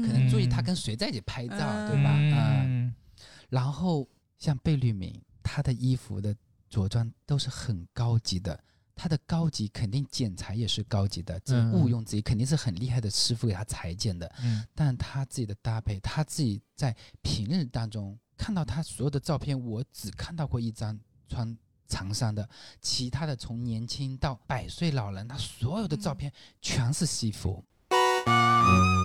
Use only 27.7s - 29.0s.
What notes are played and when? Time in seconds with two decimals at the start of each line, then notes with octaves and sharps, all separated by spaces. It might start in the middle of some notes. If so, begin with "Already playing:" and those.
27.91 F#4 B4 A#5 B5
28.27 A#2 F#5 D6
28.63 F#2 D#6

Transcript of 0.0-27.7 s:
可能注意他跟谁在一起拍照，嗯。对吧？嗯，嗯。然后像贝聿铭，他的衣服的着装都是很高级的。他的高级肯定剪裁也是高级的，这嗯毋庸置疑，肯定是很厉害的师傅给他裁剪的。嗯但他自己的搭配，他自己在平日当中看到他所有的照片，我只看到过一张穿长衫的，其他的从年轻到百岁老人，他所有的照片全是西服。